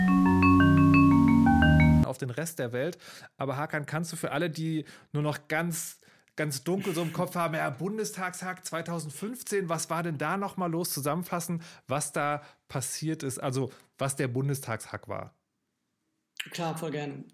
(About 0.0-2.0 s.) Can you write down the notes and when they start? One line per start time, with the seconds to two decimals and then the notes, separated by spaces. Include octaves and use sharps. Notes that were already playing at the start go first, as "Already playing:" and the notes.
Already playing: F#3
0.08 C#4
0.26 F#2
0.43 C#4
0.60 D#3
0.78 C#4
0.94 C#4
1.11 A#3
1.28 A#3
1.46 D#2
1.62 D#3
1.80 A#3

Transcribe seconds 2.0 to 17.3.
auf den Rest der Welt. Aber Hakan, kannst du für alle, die nur noch ganz ganz dunkel so im Kopf haben, ja, Bundestagshack 2015, was war denn da nochmal los? Zusammenfassen, was da passiert ist, also was der Bundestagshack war. Klar, voll gerne.